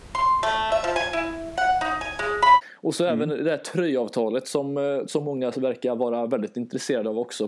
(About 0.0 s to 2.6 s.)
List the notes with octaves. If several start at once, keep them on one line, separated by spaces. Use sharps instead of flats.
C6
A3
E5
F3
G#5
E4
F#5
D#4
G#5
G#3
B5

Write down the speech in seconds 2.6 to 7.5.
Och så mm. även det här tröjavtalet som, eh, som många verkar vara väldigt intresserade intresserad av också